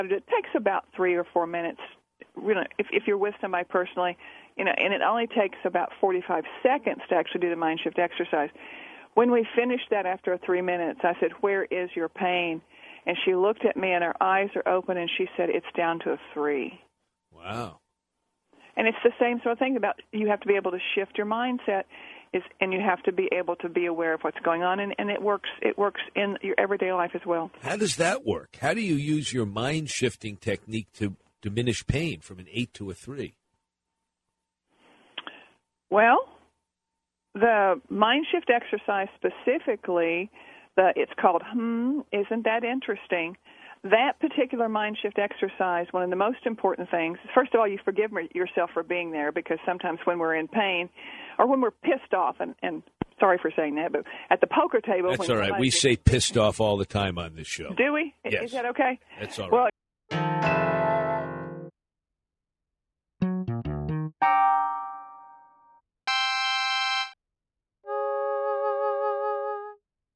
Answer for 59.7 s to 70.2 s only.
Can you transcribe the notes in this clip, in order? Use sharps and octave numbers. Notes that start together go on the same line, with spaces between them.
D#3 F3 A4 D#5
F1 G#4 B4 E5 E7
F#3
A#2
D2
D#3
G5 A#5 D6 E6 C#7 D7
G5 C6 E6
G#4 C#5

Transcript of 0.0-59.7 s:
to do it. It takes about three or four minutes. You know, if, if you're with somebody personally, you know, and it only takes about 45 seconds to actually do the mind shift exercise. When we finished that after three minutes, I said, "Where is your pain?" And she looked at me, and her eyes are open, and she said, "It's down to a three. Wow. And it's the same sort of thing about you have to be able to shift your mindset is and you have to be able to be aware of what's going on and, and it works it works in your everyday life as well. How does that work? How do you use your mind shifting technique to diminish pain from an eight to a three? Well the mind shift exercise specifically the it's called hmm isn't that interesting that particular mind shift exercise, one of the most important things, first of all, you forgive yourself for being there because sometimes when we're in pain or when we're pissed off, and, and sorry for saying that, but at the poker table. That's all right. We say pissed off all the time on this show. Do we? Yes. Is that okay? That's all right. Well,